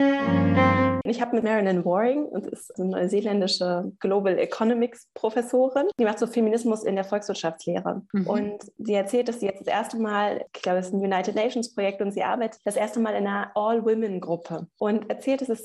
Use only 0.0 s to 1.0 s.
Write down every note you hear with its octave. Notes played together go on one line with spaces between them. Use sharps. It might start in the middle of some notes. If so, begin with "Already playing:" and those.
Already playing: C#4
G2 F3 A#3
C4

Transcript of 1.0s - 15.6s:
Ich habe mit Marilyn Waring, das ist eine neuseeländische Global Economics Professorin, die macht so Feminismus in der Volkswirtschaftslehre. Mhm. Und sie erzählt, dass sie jetzt das erste Mal, ich glaube, es ist ein United Nations Projekt und sie arbeitet das erste Mal in einer All-Women-Gruppe und erzählt, es ist